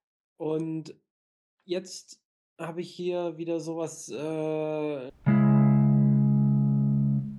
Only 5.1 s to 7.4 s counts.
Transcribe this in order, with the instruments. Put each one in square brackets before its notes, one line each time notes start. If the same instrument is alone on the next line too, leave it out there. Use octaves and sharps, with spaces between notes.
[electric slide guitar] C#3 G#3 E4